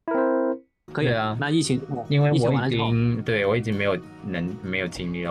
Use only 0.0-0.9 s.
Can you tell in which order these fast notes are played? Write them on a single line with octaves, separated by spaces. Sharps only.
E4 A#4 C4 C5